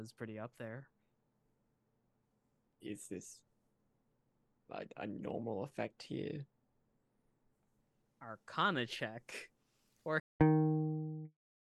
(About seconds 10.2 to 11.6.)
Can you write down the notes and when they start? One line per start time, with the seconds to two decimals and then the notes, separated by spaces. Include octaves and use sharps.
10.41 D#3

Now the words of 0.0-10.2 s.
was pretty up there. Is this a, a normal effect here? Arcana check or